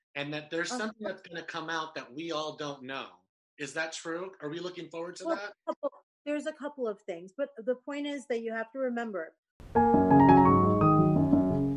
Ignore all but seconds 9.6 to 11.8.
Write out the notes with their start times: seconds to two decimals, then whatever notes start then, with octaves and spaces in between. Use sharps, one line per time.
9.75 A#3 G#5
9.94 F#2
10.11 C#3 G#5
10.20 A#5
10.28 F#3 G#5
10.37 A#5
10.45 G#2 C#6
10.63 G#2
10.81 D#3 D#6
10.98 F#3
11.16 F#2
11.33 F#2
11.50 C#3